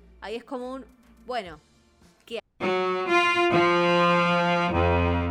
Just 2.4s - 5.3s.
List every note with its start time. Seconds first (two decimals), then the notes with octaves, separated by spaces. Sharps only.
2.61 F#3
3.09 F4
3.53 F3
4.73 F2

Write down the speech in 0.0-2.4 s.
ahí es como un, bueno, ¿qué